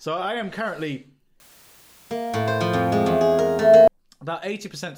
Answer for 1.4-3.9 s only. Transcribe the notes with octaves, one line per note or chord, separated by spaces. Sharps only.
A#3
A2
C5
F3
F2
G#3
E2
G#4
A#4
A3
A#3